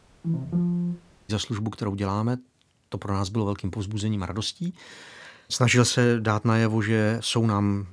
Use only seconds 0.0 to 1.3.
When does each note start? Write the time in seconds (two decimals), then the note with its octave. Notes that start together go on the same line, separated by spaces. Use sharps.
0.24 E3
0.34 C3
0.43 E2
0.52 F3